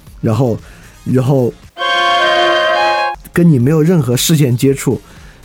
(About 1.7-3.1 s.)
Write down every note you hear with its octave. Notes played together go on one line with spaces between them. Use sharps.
F4 C5 C#5 C#6 G6
D#5
G#5